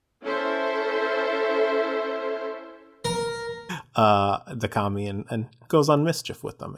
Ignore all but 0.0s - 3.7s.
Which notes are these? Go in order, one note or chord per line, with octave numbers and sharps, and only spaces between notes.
C#4 E4 A4 C5 E5
A#4